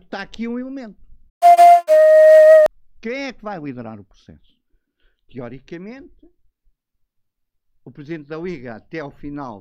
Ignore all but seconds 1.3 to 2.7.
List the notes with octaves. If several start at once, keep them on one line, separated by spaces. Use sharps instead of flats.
F5
F5
D#5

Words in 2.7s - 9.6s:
Quem é que vai liderar o processo? Teoricamente, o Presidente da Liga até ao final